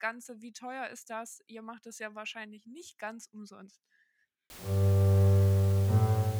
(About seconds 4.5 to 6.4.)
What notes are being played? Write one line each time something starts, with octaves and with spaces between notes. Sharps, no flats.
G2
A2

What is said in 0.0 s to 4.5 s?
Ganze? Wie teuer ist das? Ihr macht es ja wahrscheinlich nicht ganz umsonst.